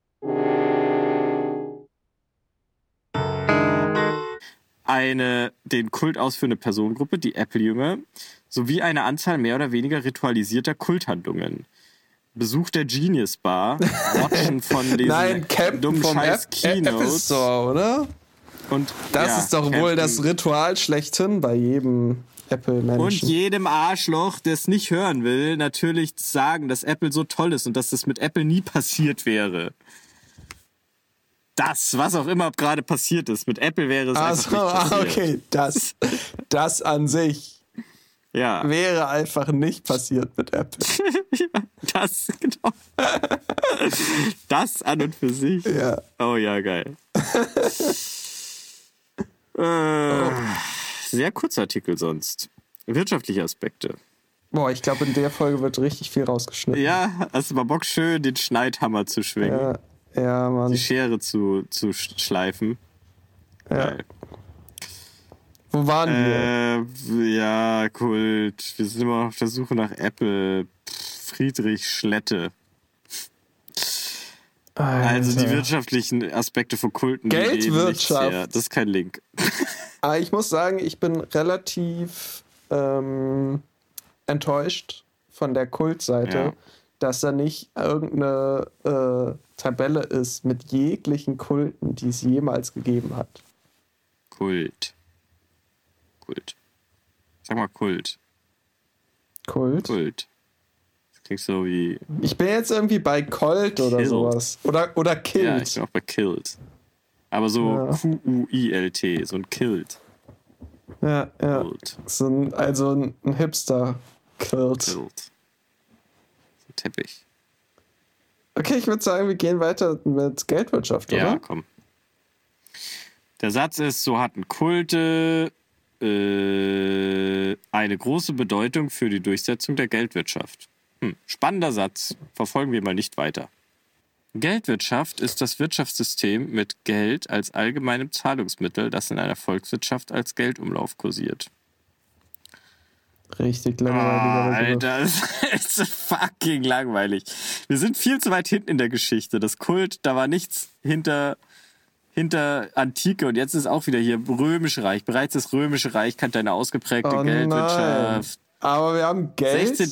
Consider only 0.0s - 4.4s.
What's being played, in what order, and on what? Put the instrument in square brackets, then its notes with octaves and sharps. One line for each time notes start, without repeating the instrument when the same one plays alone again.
[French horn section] C3 D#3 D4 F#4 G#4
[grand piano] C#2 F#2 [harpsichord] A4
[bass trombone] D#3 [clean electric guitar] G#3 [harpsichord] D4 E4
[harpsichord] F#4 A4 [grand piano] C6 F#6 A#6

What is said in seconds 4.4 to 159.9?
eine den Kult ausführende Personengruppe, die Apple-Jünger, sowie eine Anzahl mehr oder weniger ritualisierter Kulthandlungen. Besuch der Genius Bar, Watchen von diesen Nein, Campen dummen vom scheiß App Apple Store, oder? und Das ja, ist doch wohl Campen. das Ritual schlechthin bei jedem und Apple-Menschen. jedem Arschloch, der es nicht hören will, natürlich sagen, dass Apple so toll ist und dass das mit Apple nie passiert wäre. Das, was auch immer gerade passiert ist, mit Apple wäre es Also, einfach nicht ah, passiert. okay, das, das an sich Ja, wäre einfach nicht passiert mit Apple. das, genau. das an und für sich. Ja. Oh ja, geil. äh, Sehr kurzer Artikel sonst. Wirtschaftliche Aspekte. Boah, ich glaube, in der Folge wird richtig viel rausgeschnitten. Ja, hast du mal Bock, schön den Schneidhammer zu schwingen, ja, ja Mann. die Schere zu, zu sch- schleifen. Ja. Geil. Wo waren wir? Äh, ja, Kult. Wir sind immer auf der Suche nach Apple. Friedrich Schlette. Also die wirtschaftlichen Aspekte von Kulten. Geldwirtschaft. her. Das ist kein Link. Aber ich muss sagen, ich bin relativ ähm, enttäuscht von der Kultseite, Ja. dass da nicht irgendeine äh, Tabelle ist mit jeglichen Kulten, die es jemals gegeben hat. Kult. Kult. Sag mal Kult. Kult? Kult. Das klingt so wie. Ich bin jetzt irgendwie bei Colt oder Killed. sowas. Oder, oder Ja, Kilt. ich bin auch bei Killed. Aber so Ja. Q-U-I-L-T, so ein Killed. Ja, ja. Kult. So ein, also ein, ein Hipster. Kilt. So ein Teppich. Okay, ich würde sagen, wir gehen weiter mit Geldwirtschaft, Ja, oder? komm. Der Satz ist, so hatten Kulte äh, eine große Bedeutung für die Durchsetzung der Geldwirtschaft. Hm, spannender Satz. Verfolgen wir mal nicht weiter. Geldwirtschaft ist das Wirtschaftssystem mit Geld als allgemeinem Zahlungsmittel, das in einer Volkswirtschaft als Geldumlauf kursiert. Richtig Ah, langweilig. Alter, das ist fucking langweilig. Wir sind viel zu weit hinten in der Geschichte. Das Kult, da war nichts hinter, hinter Antike und jetzt ist auch wieder hier Römische Reich. Bereits das Römische Reich kannte eine ausgeprägte Oh Geldwirtschaft. Aber wir haben Geld. 16.